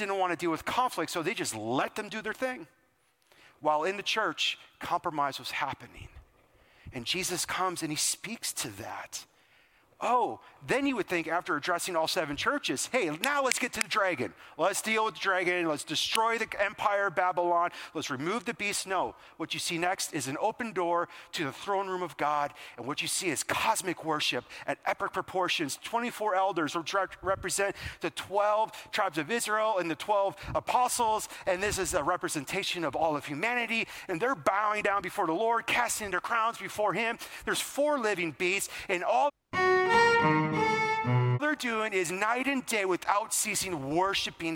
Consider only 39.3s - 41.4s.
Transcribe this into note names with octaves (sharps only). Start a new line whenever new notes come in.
F#4
A#4
D#3
A4
B2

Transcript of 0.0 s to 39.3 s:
didn't want to deal with conflict, so they just let them do their thing. While in the church, compromise was happening. And Jesus comes and he speaks to that. Oh, then you would think after addressing all seven churches, hey, now let's get to the dragon. Let's deal with the dragon. Let's destroy the empire of Babylon. Let's remove the beast. No, what you see next is an open door to the throne room of God. And what you see is cosmic worship at epic proportions. 24 elders represent the 12 tribes of Israel and the 12 apostles. And this is a representation of all of humanity. And they're bowing down before the Lord, casting their crowns before Him. There's four living beasts, and all